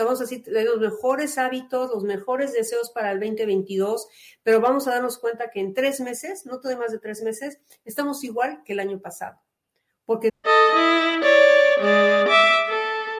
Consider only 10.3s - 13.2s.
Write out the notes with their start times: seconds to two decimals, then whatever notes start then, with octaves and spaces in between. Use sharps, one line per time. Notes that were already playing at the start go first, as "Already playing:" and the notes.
10.46 A4 D#5
10.75 E4
11.23 C#5 D5
11.80 G#3 D5
12.28 E5 D6
12.69 A4